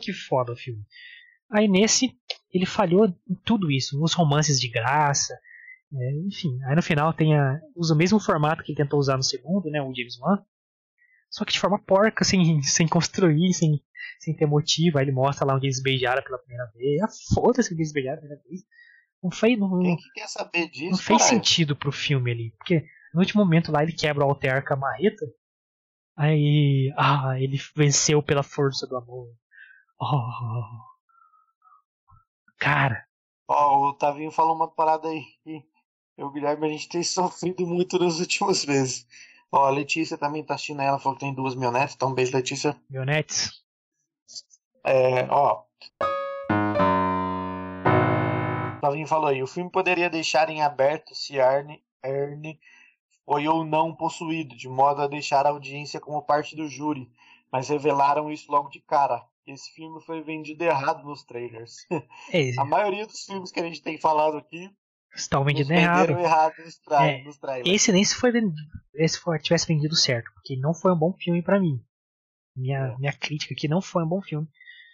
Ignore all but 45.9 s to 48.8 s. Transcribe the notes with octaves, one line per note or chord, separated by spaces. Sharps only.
C#5 D#6
G#2
F#2 D5
G#1 B2 F#4